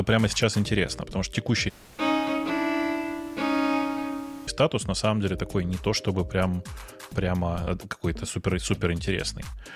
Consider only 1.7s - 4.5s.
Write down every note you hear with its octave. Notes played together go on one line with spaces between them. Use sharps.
C#4 D#4
D4 E4
C#4 D#4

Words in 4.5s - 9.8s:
статус на самом деле такой не то, чтобы прям прямо э, какой-то супер-супер интересный.